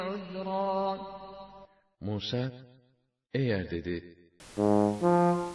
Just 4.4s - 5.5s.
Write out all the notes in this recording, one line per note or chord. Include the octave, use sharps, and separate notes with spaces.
G#2
F3